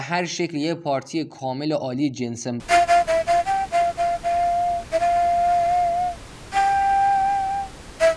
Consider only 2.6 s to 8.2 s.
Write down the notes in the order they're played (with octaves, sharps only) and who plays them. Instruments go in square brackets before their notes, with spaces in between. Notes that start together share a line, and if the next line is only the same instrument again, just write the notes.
[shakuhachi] F5
F5
E5
F5
G5
F5
F5
F5
E5
F5
G5
E5